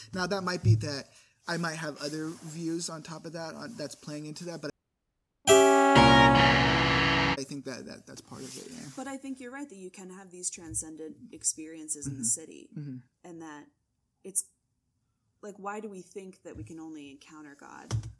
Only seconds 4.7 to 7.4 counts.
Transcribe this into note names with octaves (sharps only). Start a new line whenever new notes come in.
C#4 G4 E5 G5
C2 A#2 A#4
F#2 E3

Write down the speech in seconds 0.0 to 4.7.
Now that might be that I might have other views on top of that on, that's playing into that, but